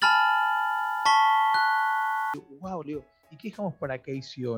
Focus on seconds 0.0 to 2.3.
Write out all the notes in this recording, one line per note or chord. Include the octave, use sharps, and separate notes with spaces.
G#5 A5 B5 F6 A6 F#7
A5 C#6 B6 G7
F#6